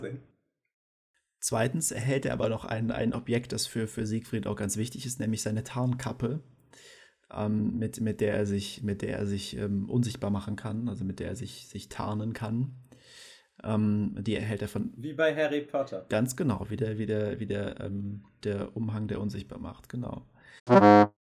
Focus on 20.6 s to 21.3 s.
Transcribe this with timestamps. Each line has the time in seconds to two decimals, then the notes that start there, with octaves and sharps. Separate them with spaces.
20.69 B2
20.75 G3
20.80 G#2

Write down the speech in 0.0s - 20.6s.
sehen. Zweitens erhält er aber noch ein, ein Objekt, das für, für Siegfried auch ganz wichtig ist, nämlich seine Tarnkappe, ähm, mit, mit der er sich, mit der er sich ähm, unsichtbar machen kann, also mit der er sich, sich tarnen kann. Ähm, die erhält er von. Wie bei Harry Potter. Ganz genau, wie der, wie der, wie der, ähm, der Umhang, der unsichtbar macht, genau.